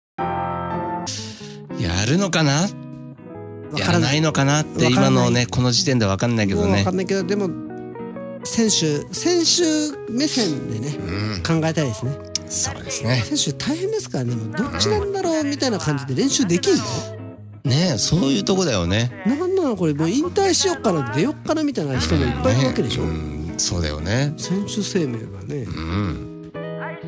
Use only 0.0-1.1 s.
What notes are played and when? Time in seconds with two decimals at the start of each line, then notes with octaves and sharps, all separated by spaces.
0.18 F2 C3 F3 G5
0.70 A2 F3 A5